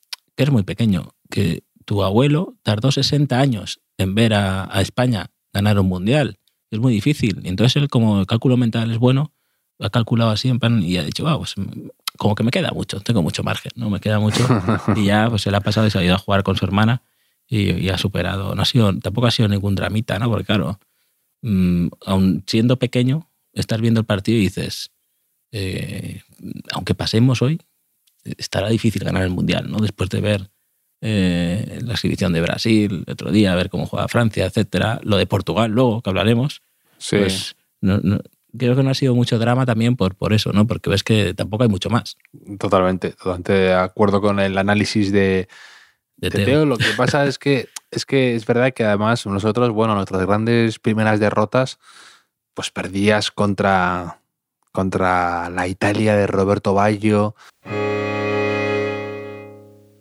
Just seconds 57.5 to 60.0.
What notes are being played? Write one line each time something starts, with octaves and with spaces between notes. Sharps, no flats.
G#2 C#4 G#4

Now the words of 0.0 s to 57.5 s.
que eres muy pequeño, que tu abuelo tardó 60 años en ver a, a España ganar un mundial. Es muy difícil. Entonces él, como el cálculo mental es bueno, ha calculado así en plan y ha dicho, wow, pues mm, como que me queda mucho, tengo mucho margen, ¿no? Me queda mucho. y ya pues se le ha pasado y se ha ido a jugar con su hermana y, y ha superado. No ha sido, tampoco ha sido ningún dramita, ¿no? Porque claro, mm, aun siendo pequeño, estás viendo el partido y dices, eh, aunque pasemos hoy, estará difícil ganar el Mundial, ¿no? Después de ver eh, la exhibición de Brasil el otro día, ver cómo juega Francia, etcétera, lo de Portugal luego, que hablaremos, Sí. pues no- no- creo que no ha sido mucho drama también por, por eso, ¿no? Porque ves que tampoco hay mucho más Totalmente, totalmente de acuerdo con el análisis de, de de Teo. Teo. Lo que pasa es que es que es verdad que además nosotros, bueno, nuestras grandes primeras derrotas, pues perdías contra contra la Italia de Roberto Baggio,